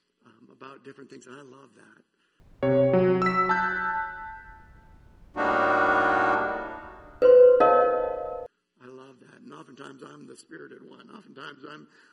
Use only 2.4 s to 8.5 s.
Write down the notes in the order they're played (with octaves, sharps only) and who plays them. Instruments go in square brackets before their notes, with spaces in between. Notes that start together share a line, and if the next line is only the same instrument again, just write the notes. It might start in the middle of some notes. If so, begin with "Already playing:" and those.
[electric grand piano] C3 C#5
F#3
E6 B6
A5 E6 F#6 G6
[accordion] A2 G3 A#3 D4 D#4 F#4
[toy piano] B4 C5 C6
A#4 B4 C#5 D#5 F5 A5